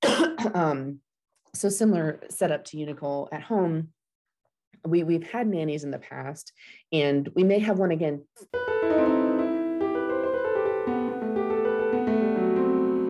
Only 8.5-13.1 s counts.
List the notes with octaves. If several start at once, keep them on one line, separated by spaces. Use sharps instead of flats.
B4
A4
E4
D#4
C4
D#4
E4
G4
B4
C5
C5
B4
A4
G4
G4
B3
B3
A3
G4
A4
B4
A4
B3
A3
G3
F#3
C4